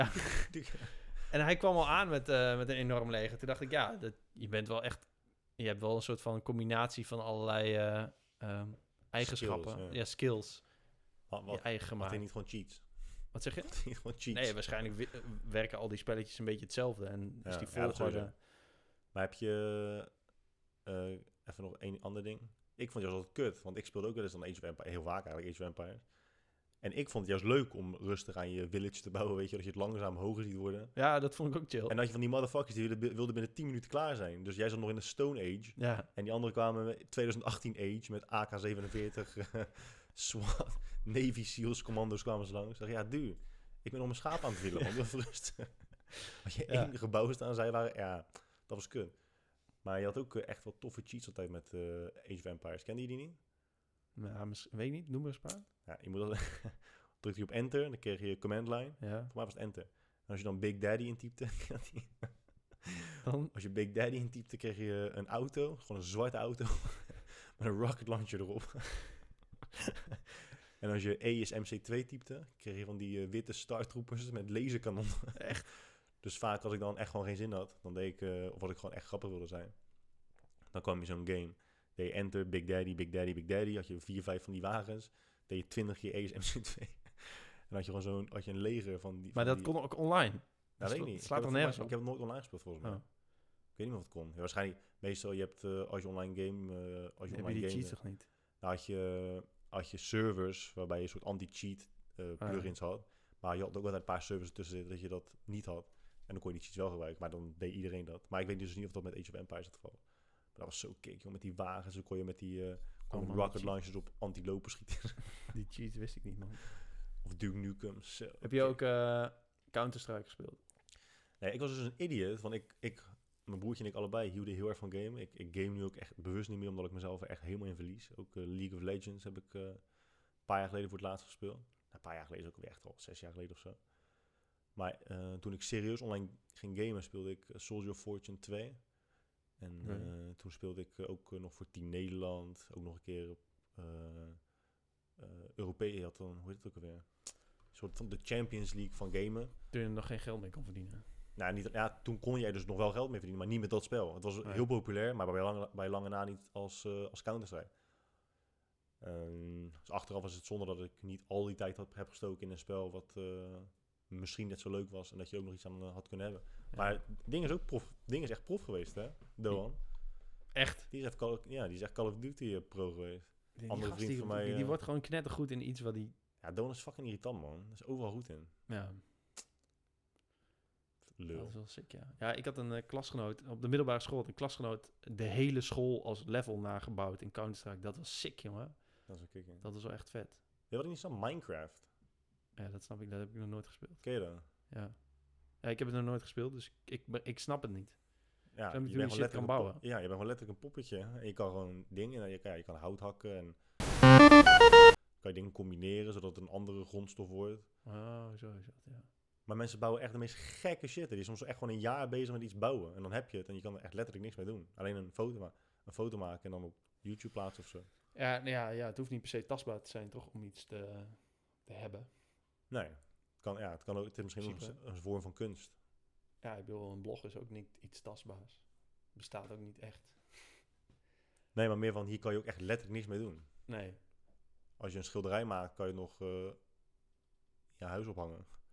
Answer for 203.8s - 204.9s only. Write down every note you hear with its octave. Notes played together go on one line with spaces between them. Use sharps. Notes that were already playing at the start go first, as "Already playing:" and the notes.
C3
D4
D4
F#5
A#4
A#4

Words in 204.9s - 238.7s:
kan je dingen combineren zodat het een andere grondstof wordt. Oh, zo is dat, ja. Maar mensen bouwen echt de meest gekke shit. Die is soms echt gewoon een jaar bezig met iets bouwen. En dan heb je het en je kan er echt letterlijk niks mee doen. Alleen een foto, ma een foto maken en dan op YouTube plaatsen of zo. Ja, nou ja, ja, het hoeft niet per se tastbaar te zijn, toch? Om iets te, te hebben. Nee, kan, ja, het, kan ook, het is misschien ook een, een vorm van kunst. Ja, ik bedoel, een blog is ook niet iets tastbaars. Bestaat ook niet echt. Nee, maar meer van hier kan je ook echt letterlijk niks mee doen. Nee. Als je een schilderij maakt, kan je nog eh je huis ophangen.